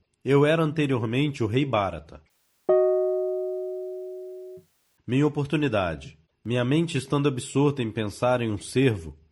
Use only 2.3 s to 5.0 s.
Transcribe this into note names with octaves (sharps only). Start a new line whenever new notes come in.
F#4 D#5